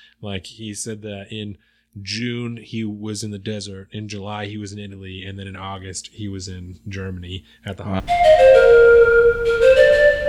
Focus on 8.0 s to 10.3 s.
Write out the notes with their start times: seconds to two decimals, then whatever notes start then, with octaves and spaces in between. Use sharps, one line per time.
8.08 F5
8.23 D#5
8.38 C5
8.54 A#4
9.46 A#4
9.61 C5
9.76 D5
9.92 D5